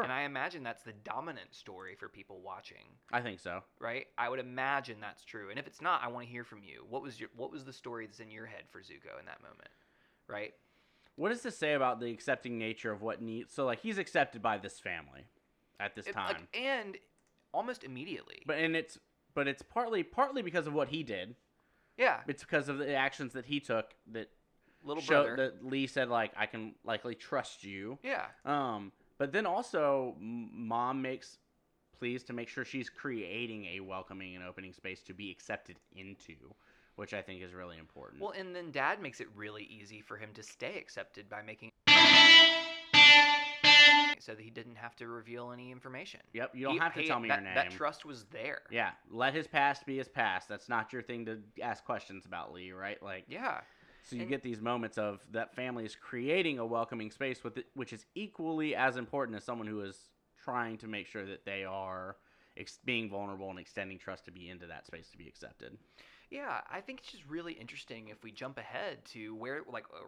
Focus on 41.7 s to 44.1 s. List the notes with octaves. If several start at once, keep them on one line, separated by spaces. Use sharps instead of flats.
D4
E4
D4
E4
D4
D4